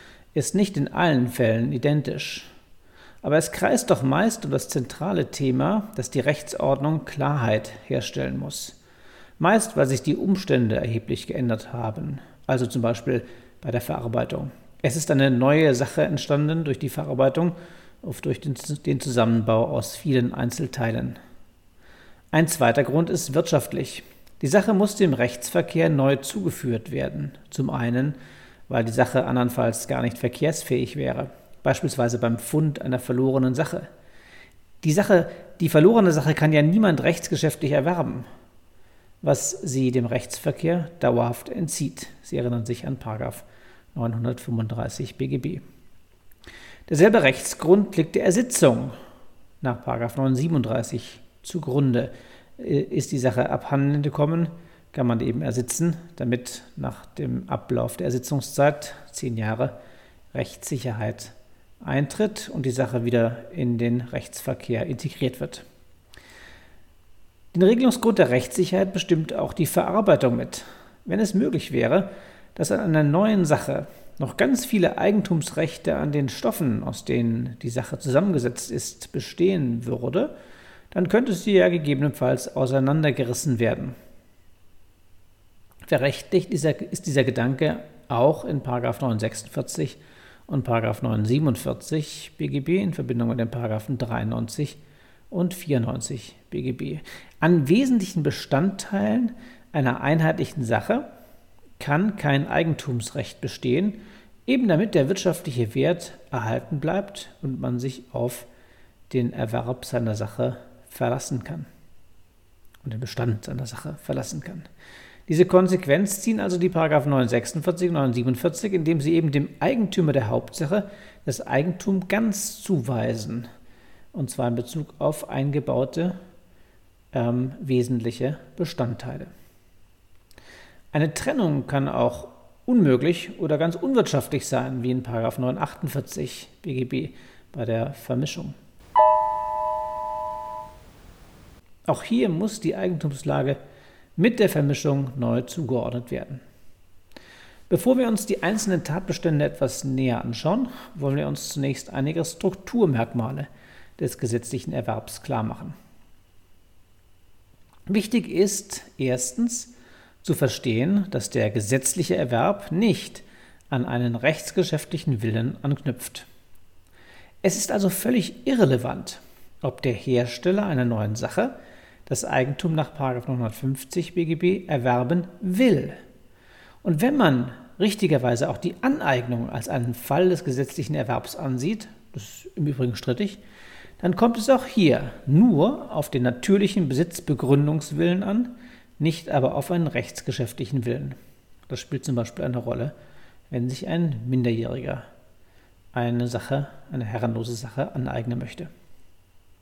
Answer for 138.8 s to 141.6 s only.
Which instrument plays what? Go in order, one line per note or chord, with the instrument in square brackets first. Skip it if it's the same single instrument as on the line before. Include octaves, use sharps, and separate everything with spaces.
[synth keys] D#5 A5 B5